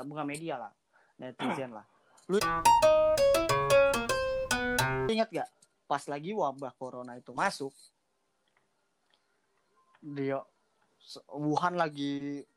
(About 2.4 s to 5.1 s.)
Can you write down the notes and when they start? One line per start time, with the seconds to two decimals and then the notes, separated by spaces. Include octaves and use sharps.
2.41 E3
2.65 A#5
2.82 D#4
3.18 C#5
3.34 E4
3.49 C#3
3.70 C#4
3.94 A#3
4.09 C5
4.51 B3
4.79 C3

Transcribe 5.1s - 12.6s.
ingat gak? Pas lagi wabah corona itu masuk, dia Wuhan lagi